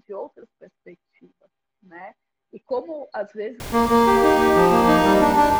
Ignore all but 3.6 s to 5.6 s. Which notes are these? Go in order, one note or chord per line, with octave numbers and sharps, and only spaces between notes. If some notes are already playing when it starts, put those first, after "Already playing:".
A#3
A#3
G4
D#4
G4
F3
A#3
D#4
G3
D4
D4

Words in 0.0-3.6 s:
de outras perspectivas, né? E como às vezes